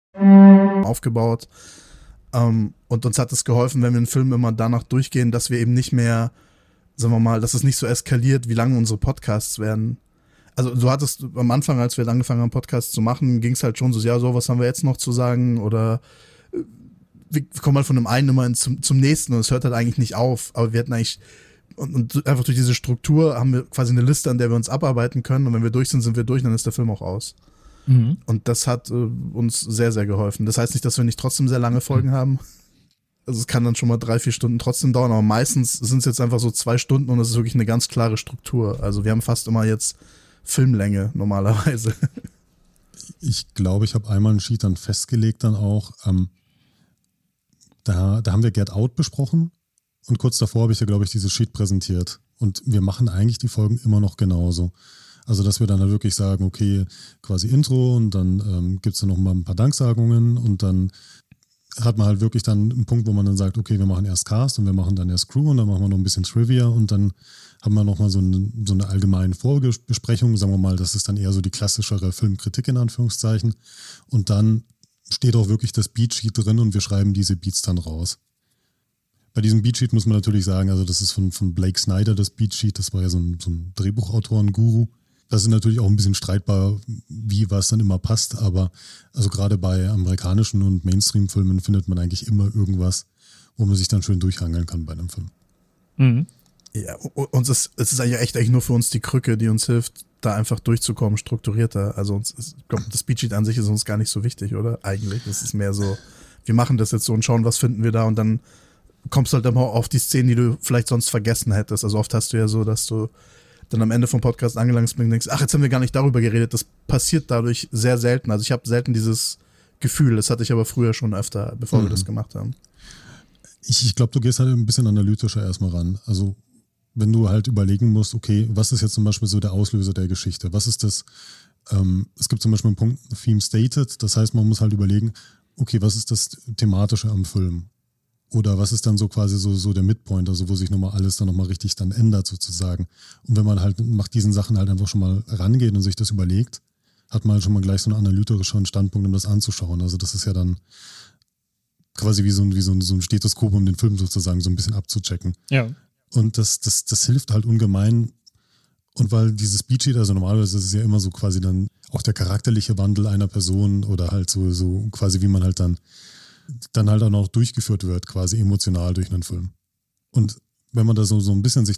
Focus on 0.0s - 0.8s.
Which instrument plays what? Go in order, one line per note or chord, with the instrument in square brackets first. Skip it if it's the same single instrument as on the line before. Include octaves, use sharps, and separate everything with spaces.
[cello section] G3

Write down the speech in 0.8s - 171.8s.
aufgebaut. Um, und uns hat es geholfen, wenn wir einen Film immer danach durchgehen, dass wir eben nicht mehr, sagen wir mal, dass es nicht so eskaliert, wie lange unsere Podcasts werden. Also du hattest am Anfang, als wir angefangen haben, Podcasts zu machen, ging es halt schon so, ja, so, was haben wir jetzt noch zu sagen? Oder äh, wir kommen halt von dem einen immer zum, zum nächsten und es hört halt eigentlich nicht auf. Aber wir hatten eigentlich, und, und einfach durch diese Struktur haben wir quasi eine Liste, an der wir uns abarbeiten können. Und wenn wir durch sind, sind wir durch, dann ist der Film auch aus. Mhm. Und das hat äh, uns sehr, sehr geholfen. Das heißt nicht, dass wir nicht trotzdem sehr lange Folgen mhm. haben. Also es kann dann schon mal drei, vier Stunden trotzdem dauern, aber meistens sind es jetzt einfach so zwei Stunden und es ist wirklich eine ganz klare Struktur. Also wir haben fast immer jetzt Filmlänge normalerweise. Ich glaube, ich habe einmal einen Sheet dann festgelegt, dann auch. Ähm, da, da haben wir Get Out besprochen und kurz davor habe ich ja, glaube ich, dieses Sheet präsentiert. Und wir machen eigentlich die Folgen immer noch genauso. Also, dass wir dann halt wirklich sagen, okay, quasi Intro und dann ähm, gibt es dann noch mal ein paar Danksagungen und dann hat man halt wirklich dann einen Punkt, wo man dann sagt, okay, wir machen erst Cast und wir machen dann erst Crew und dann machen wir noch ein bisschen Trivia und dann haben wir nochmal so so eine allgemeine Vorbesprechung, sagen wir mal, das ist dann eher so die klassischere Filmkritik in Anführungszeichen. Und dann steht auch wirklich das Beatsheet drin und wir schreiben diese Beats dann raus. Bei diesem Beatsheet muss man natürlich sagen, also das ist von, von Blake Snyder das Beatsheet, das war ja so ein, so ein Drehbuchautoren-Guru. Das ist natürlich auch ein bisschen streitbar, wie was dann immer passt, aber also gerade bei amerikanischen und Mainstream-Filmen findet man eigentlich immer irgendwas, wo man sich dann schön durchhangeln kann bei einem Film. Mhm. Ja, uns ist, es ist eigentlich echt eigentlich nur für uns die Krücke, die uns hilft, da einfach durchzukommen, strukturierter. Also uns ist, ich glaube, das Beatsheet an sich ist uns gar nicht so wichtig, oder? Eigentlich. Das ist mehr so, wir machen das jetzt so und schauen, was finden wir da und dann kommst du halt immer auf die Szenen, die du vielleicht sonst vergessen hättest. Also oft hast du ja so, dass du dann am Ende vom Podcast angelangt bist und denkst, ach, jetzt haben wir gar nicht darüber geredet. Das passiert dadurch sehr selten. Also ich habe selten dieses Gefühl. Das hatte ich aber früher schon öfter, bevor mhm. wir das gemacht haben. Ich, ich glaube, du gehst halt ein bisschen analytischer erstmal ran. Also wenn du halt überlegen musst, okay, was ist jetzt zum Beispiel so der Auslöser der Geschichte? Was ist das? Ähm, es gibt zum Beispiel einen Punkt, Theme Stated. Das heißt, man muss halt überlegen, okay, was ist das Thematische am Film? Oder was ist dann so quasi so, so der Midpoint, also wo sich nochmal alles dann nochmal richtig dann ändert sozusagen. Und wenn man halt nach diesen Sachen halt einfach schon mal rangeht und sich das überlegt, hat man halt schon mal gleich so einen analytischen Standpunkt, um das anzuschauen. Also das ist ja dann quasi wie so ein, wie so ein, so ein Stethoskop, um den Film sozusagen so ein bisschen abzuchecken. Ja. Und das, das, das hilft halt ungemein. Und weil dieses Beatsheet, also normalerweise ist es ja immer so quasi dann auch der charakterliche Wandel einer Person oder halt so, so quasi wie man halt dann dann halt auch noch durchgeführt wird, quasi emotional durch einen Film. Und wenn man da so, so ein bisschen sich